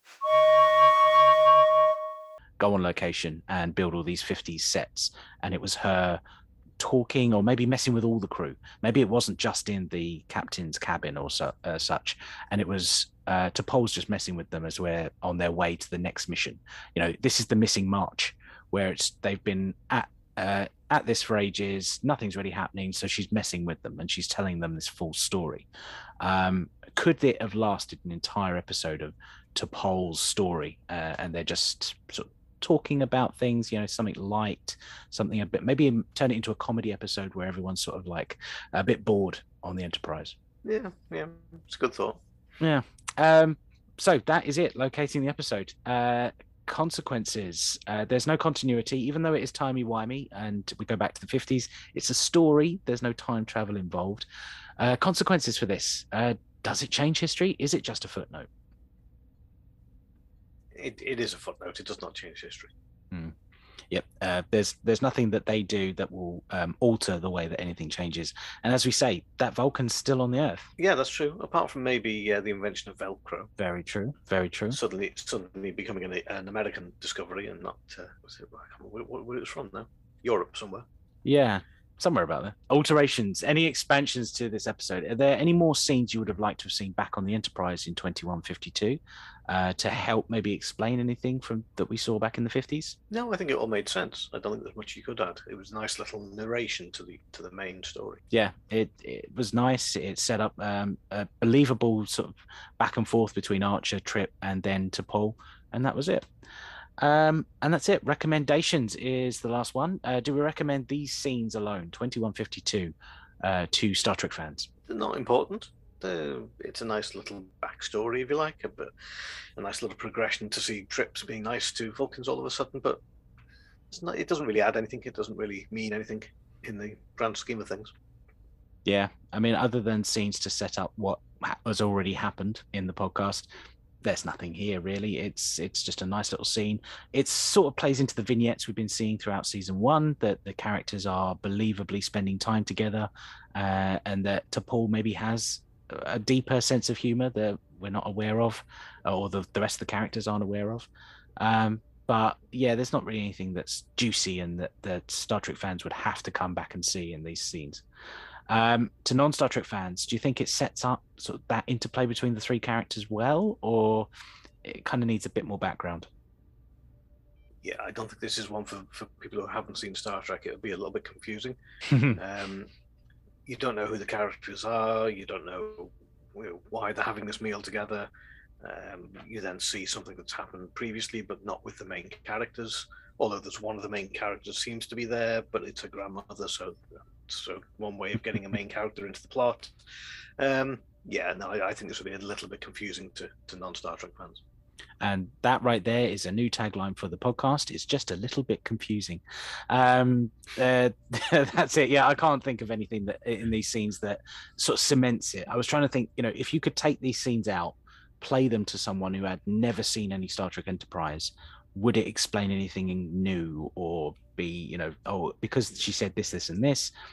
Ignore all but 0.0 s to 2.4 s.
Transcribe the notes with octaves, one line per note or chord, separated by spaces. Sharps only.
D#5 C#6